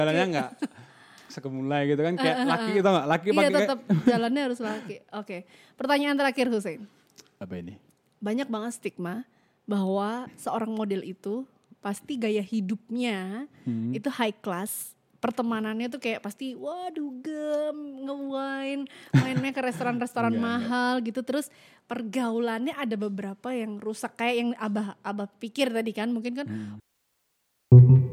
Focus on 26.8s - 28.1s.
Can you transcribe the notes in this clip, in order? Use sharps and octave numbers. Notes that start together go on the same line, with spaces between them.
B2
C3